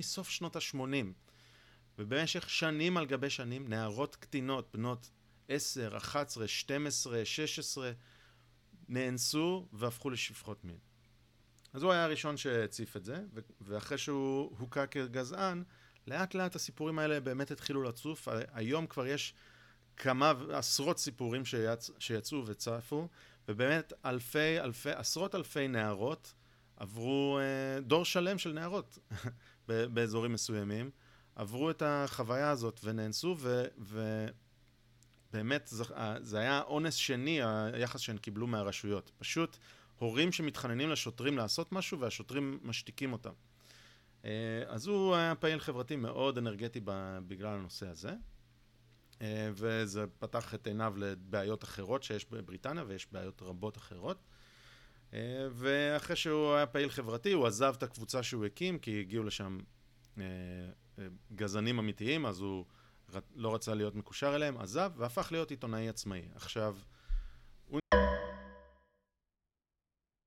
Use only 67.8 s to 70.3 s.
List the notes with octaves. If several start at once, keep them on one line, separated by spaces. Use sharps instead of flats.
C2 B4 D5 B5 G#6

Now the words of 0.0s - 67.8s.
מסוף שנות ה-80. ובמשך שנים על גבי שנים, נערות קטינות, בנות 10, 11, 12, 16, נאנסו והפכו לשפחות מין. אז הוא היה הראשון שהציף את זה, ואחרי שהוא הוכה כגזען, לאט לאט הסיפורים האלה באמת התחילו לצוף. היום כבר יש כמה, עשרות סיפורים שיצ... שיצאו וצפו, ובאמת אלפי, אלפי, עשרות אלפי נערות עברו, אה, דור שלם של נערות באזורים מסוימים, עברו את החוויה הזאת ונאנסו, ו... ובאמת זה, זה היה אונס שני, היחס שהן קיבלו מהרשויות. פשוט הורים שמתחננים לשוטרים לעשות משהו והשוטרים משתיקים אותם. אה, אז הוא היה פעיל חברתי מאוד אנרגטי בגלל הנושא הזה, אה, וזה פתח את עיניו לבעיות אחרות שיש בבריטניה, ויש בעיות רבות אחרות. ואחרי שהוא היה פעיל חברתי, הוא עזב את הקבוצה שהוא הקים, כי הגיעו לשם גזענים אמיתיים, אז הוא לא רצה להיות מקושר אליהם, עזב והפך להיות עיתונאי עצמאי. עכשיו, הוא